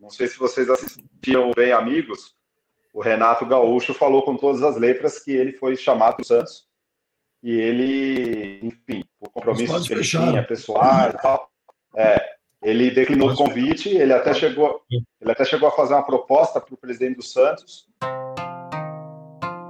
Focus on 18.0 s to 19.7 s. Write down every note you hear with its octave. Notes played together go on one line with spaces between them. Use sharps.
C3 C4
F3 F4
D#3 D#4
F3 F4